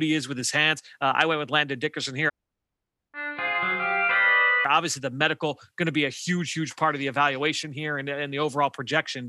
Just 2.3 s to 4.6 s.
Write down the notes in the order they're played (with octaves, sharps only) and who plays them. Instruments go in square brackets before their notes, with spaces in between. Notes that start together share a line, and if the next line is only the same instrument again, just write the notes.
[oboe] D4
[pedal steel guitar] F4 G#4 [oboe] C5
[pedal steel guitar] F#3
[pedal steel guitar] G4 [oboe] F5
[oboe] B4 [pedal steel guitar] C5 D5 D#5